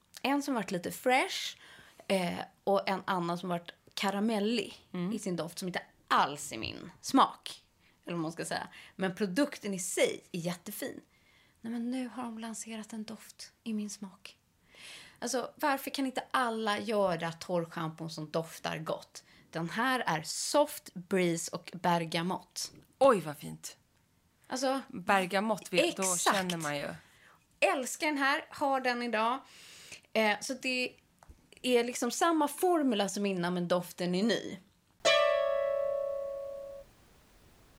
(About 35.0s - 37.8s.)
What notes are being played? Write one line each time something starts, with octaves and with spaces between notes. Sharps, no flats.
C#5 D5 E5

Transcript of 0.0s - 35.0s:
en som varit lite fresh eh, och en annan som varit karamellig i sin doft som inte alls är min smak. Eller vad man ska säga. Men produkten i sig är jättefin. Nej, men nu har de lanserat en doft i min smak. Alltså, varför kan inte alla göra torrschampon som doftar gott? Den här är Soft Breeze och Bergamott. Oj, vad fint. Alltså, Bergamott, vet, då känner man ju. älskar den här, har den idag. Eh, så det är liksom samma formula som innan, men doften är ny.